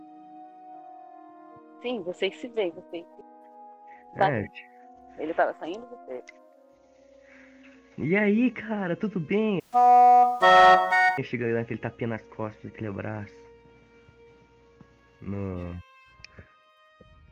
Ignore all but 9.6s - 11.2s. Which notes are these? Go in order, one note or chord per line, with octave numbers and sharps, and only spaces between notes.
B3
F#3 F#4 E5 A#5
F#5 A#5